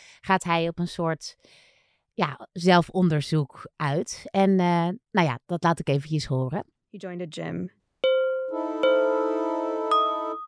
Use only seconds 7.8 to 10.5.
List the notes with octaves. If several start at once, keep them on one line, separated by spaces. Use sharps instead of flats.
C5
D#4 E4 A4
C5
D#6